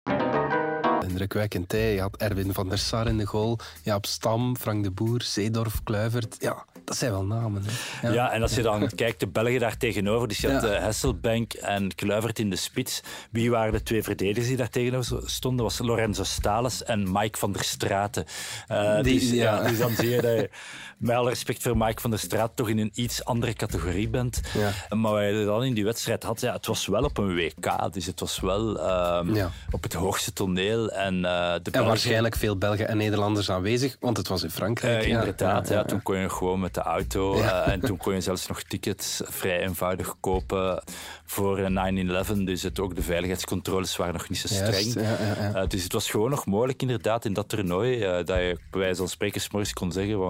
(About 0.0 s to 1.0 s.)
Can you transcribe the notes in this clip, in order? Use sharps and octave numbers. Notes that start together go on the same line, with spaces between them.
C#2 F#2 C3 G3
B2 C4 D#4
D2 A3 D#5 A#5
D#3 B4 G5
A#3 B3 D#4 E4 F#4 G4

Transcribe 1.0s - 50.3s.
indrukwekkend. Hè? Je had Erwin van der Sar in de goal, Jaap Stam, Frank de Boer, Zeedorf, Kluivert. Ja, dat zijn wel namen. Hè? Ja. ja, en als je dan kijkt, de Belgen daar tegenover, dus je had ja. Hesselbank en Kluivert in de spits. Wie waren de twee verdedigers die daar tegenover stonden? was Lorenzo Stales en Mike van der Straten. die, die dus, ja. Ja. dus dan zie je dat je, met alle respect voor Mike van der Straat, toch in een iets andere categorie bent. Ja. Maar wat je dan in die wedstrijd had, ja, het was wel op een WK, dus het was wel ehm, Ja. op het hoogste toneel. En, eh, de En Belgen- waarschijnlijk veel Belgen en Nederlanders aanwezig, want het was in Frankrijk. Eh, ja. inderdaad, ja, toen kon je gewoon met de auto eh, en toen kon je zelfs nog tickets vrij eenvoudig kopen voor eh, 9-11. Dus het, ook de veiligheidscontroles waren nog niet zo streng. Ja, ja, ja. Eh, dus het was gewoon nog mogelijk inderdaad in dat toernooi eh, dat je bij wijze van spreken morgens kon zeggen